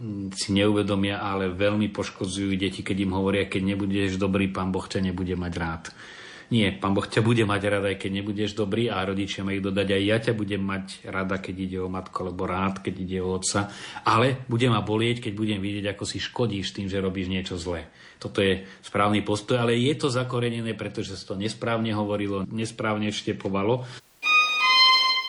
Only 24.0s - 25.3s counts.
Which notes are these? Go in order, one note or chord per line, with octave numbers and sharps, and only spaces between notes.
D#6
C6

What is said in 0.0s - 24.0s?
si neuvedomia, ale veľmi poškodzujú deti, keď im hovoria, keď nebudeš dobrý, pán Boh ťa nebude mať rád. Nie, pán Boh ťa bude mať rada, aj keď nebudeš dobrý a rodičia majú dodať, aj ja ťa budem mať rada, keď ide o matku, alebo rád, keď ide o otca, ale bude ma bolieť, keď budem vidieť, ako si škodíš tým, že robíš niečo zlé. Toto je správny postoj, ale je to zakorenené, pretože sa to nesprávne hovorilo, nesprávne štepovalo